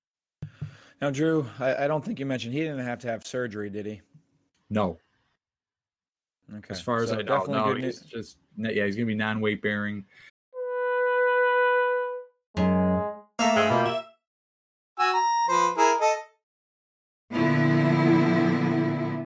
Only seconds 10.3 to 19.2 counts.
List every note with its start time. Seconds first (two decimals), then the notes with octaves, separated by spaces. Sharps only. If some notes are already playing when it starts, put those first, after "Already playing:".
10.55 B4
12.57 F#2 G#3
13.39 A3 A#3 E5 F5
13.56 G2 G#3 C5 G#5 E6
13.70 B2 A#3 F4 G4
13.86 E5
14.99 F#4 G#5 E6
15.14 A#5
15.48 F3 B4 C5
15.77 E4 G#4 A#4
16.01 A4 D#5
17.32 A#2 D3 F3 B3 E4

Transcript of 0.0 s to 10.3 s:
Now, Drew, I, I, don't think you mentioned he didn't have to have surgery, did he? No. Okay. As far as so I know, no, he's just yeah, he's gonna be non-weight bearing.